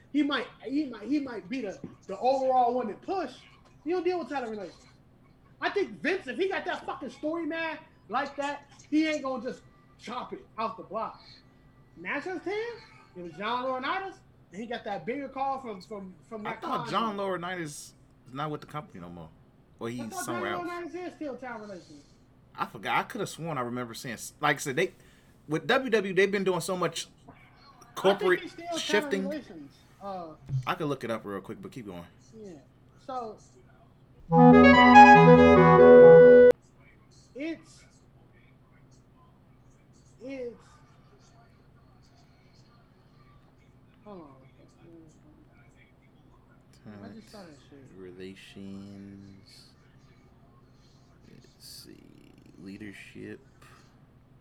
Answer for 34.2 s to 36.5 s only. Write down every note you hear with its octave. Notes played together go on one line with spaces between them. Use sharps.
E3 B3
E2 G#4
C#5
E3 B3 B5
B5
E2 G#5
G#5
E3 B3 G#4
B4
E2 G#4
E3 B3 F#4
E2 B4
C#3 E3
E2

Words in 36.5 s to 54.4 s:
it's it's hold on. I just saw that shit. Relations. Let's see. Leadership.